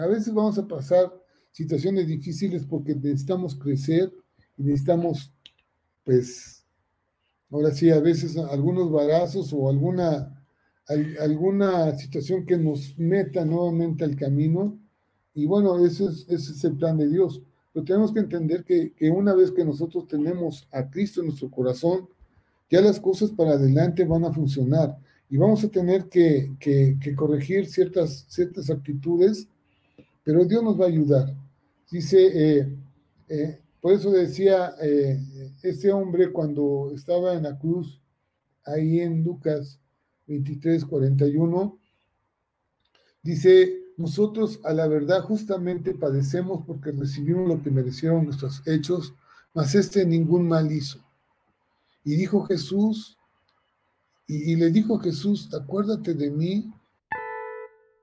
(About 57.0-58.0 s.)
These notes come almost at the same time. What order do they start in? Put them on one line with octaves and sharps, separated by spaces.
A5 B4 A4